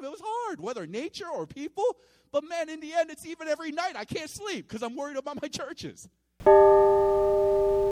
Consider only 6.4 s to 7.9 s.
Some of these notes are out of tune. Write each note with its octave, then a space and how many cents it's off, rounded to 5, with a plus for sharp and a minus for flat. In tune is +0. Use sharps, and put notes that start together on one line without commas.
G4 +20 D#5 -35 A5 +0